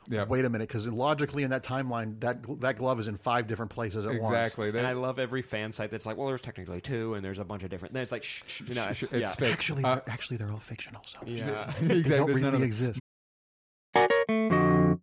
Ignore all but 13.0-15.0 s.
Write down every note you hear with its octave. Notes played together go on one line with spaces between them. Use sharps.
F#4 A#4 D5 F#5 G#5 A#5
A#4 C#5
A3
F2 D3 F#4 D#5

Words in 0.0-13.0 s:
Yeah. Wait a minute, because logically in that timeline, that that glove is in five different places at once. exactly. And I love every fan site that's like, well, there's technically two, and there's a bunch of different. Then it's like, shh, shh, you know, it's, It's yeah. fake. Actually, Uh, they're, actually, they're all fictional. So Yeah. they don't none of really exist.